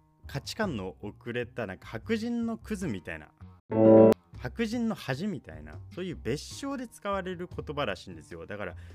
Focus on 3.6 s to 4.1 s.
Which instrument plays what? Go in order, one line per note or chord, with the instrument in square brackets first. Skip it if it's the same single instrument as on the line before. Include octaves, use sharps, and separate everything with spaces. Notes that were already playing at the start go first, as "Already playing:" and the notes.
[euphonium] A2 [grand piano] A3
[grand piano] G3
A3